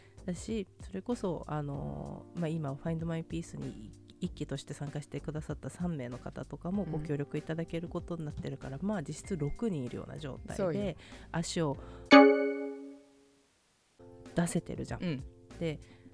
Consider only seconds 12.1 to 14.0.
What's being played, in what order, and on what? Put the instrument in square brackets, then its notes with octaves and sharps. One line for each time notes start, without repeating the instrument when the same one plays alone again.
[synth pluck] C#4 G#4 D5 F#6 C#7